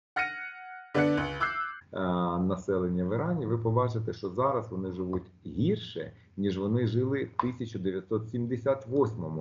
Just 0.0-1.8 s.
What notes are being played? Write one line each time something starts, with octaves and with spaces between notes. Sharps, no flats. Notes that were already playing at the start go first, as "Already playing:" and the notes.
F#5 F6 A#6 C#7 D#7
D3 B3 D4 D5 F#6 C#7
C#2
D6 E6 F#6 G6 C7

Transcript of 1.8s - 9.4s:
населення в Ірані, ви побачите, що зараз вони живуть гірше, ніж вони жили в 1978